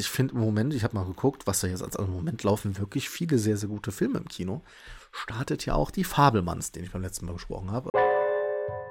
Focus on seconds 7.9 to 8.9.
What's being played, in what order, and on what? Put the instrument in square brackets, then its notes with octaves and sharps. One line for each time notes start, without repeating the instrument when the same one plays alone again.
[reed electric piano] G#4 C5 D5 F#5 B5 A6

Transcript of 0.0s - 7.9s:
Ich finde im Moment, ich habe mal geguckt, was da jetzt als im Moment laufen, wirklich viele sehr, sehr gute Filme im Kino startet ja auch die Fabelmanns, den ich beim letzten Mal gesprochen habe.